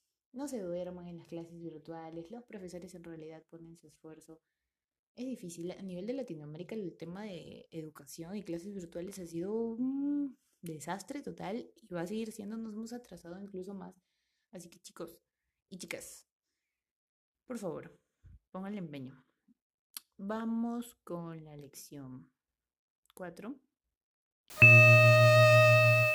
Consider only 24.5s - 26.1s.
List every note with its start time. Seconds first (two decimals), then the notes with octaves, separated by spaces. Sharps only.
24.62 A#2 D#5 E7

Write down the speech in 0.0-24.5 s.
No se duerman en las clases virtuales, los profesores en realidad ponen su esfuerzo es difícil. A nivel de Latinoamérica, el tema de educación y clases virtuales ha sido un desastre total y va a seguir siendo, nos hemos atrasado incluso más. Así que chicos y chicas, por favor, pónganle empeño. Vamos con la lección 4.